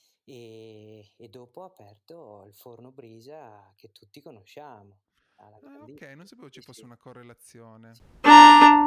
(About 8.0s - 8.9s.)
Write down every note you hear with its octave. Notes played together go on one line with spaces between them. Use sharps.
D4 A#5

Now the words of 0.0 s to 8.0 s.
e e dopo ha aperto il forno Brisa che tutti conosciamo, Ah okay, non sapevo ci fosse sì. una correlazione.